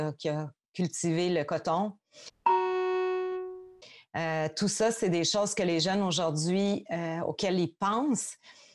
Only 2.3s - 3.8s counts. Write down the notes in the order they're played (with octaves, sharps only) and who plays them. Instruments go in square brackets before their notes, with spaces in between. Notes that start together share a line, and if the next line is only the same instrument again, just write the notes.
[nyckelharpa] F#4 [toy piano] A#5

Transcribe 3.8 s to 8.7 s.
Euh, tout ça, c'est des choses que les jeunes aujourd'hui, euh, auxquelles ils pensent.